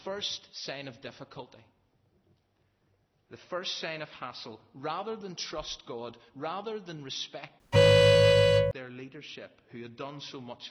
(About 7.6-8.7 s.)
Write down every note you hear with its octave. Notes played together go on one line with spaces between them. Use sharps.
A1 G#2 D#3 B4 C#5